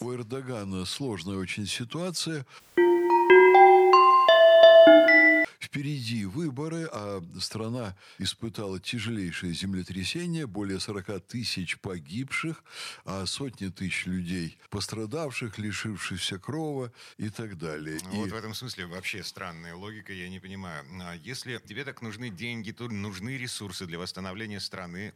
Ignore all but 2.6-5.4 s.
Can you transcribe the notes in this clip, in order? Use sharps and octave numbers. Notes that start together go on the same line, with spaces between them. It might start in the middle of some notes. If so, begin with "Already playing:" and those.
F4
A#5
F#4
G5
C6
E5
E5
D#4
B6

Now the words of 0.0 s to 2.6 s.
у Эрдогана сложная очень ситуация.